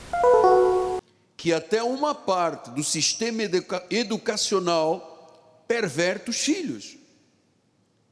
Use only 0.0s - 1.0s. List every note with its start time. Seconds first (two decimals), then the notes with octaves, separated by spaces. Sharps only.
0.13 F5
0.23 B4
0.34 A4
0.44 F#4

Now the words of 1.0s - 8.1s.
que até uma parte do sistema educa educacional perverte os filhos,